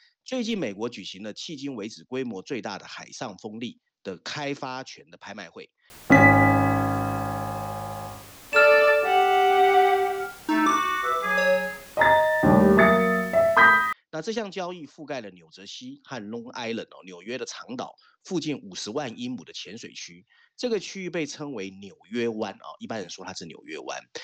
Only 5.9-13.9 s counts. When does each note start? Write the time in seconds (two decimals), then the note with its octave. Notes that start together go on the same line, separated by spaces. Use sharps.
6.10 G#1 C#4 B6
8.53 A4 D5 F6 E7
9.04 G4 F#5
10.49 A3 D#4
10.66 F#4 D6
11.04 B4 E5
11.22 F#3 G#4
11.37 C#5
11.97 D#5 A#5 A6
12.43 D#2 D3 G3 A3
12.76 F#3 A#3 E5 D#6 A6 C#7
13.33 E5
13.57 B5 D#6 G6 A#6 B6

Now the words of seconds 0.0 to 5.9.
最近美国举行了迄今为止规模最大的海上风力的开发权的拍卖会。